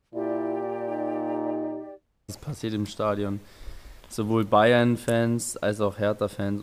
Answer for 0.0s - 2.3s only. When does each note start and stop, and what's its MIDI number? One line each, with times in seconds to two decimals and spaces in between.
0.14 1.84 46
0.14 0.63 64
0.14 1.92 67
0.14 1.92 74
0.89 1.94 63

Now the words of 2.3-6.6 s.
ist passiert im Stadion? Sowohl Bayern-Fans als auch Hertha-Fans